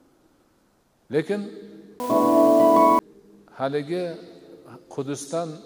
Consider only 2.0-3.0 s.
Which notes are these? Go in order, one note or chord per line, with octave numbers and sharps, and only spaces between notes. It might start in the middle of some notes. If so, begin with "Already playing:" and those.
Already playing: B3 B5
E3 A3 D4 C#6
B5
C#6